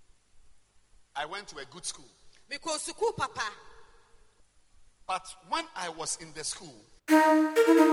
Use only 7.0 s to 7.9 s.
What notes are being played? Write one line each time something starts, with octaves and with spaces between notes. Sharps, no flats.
D#4
A#4
E4
D#4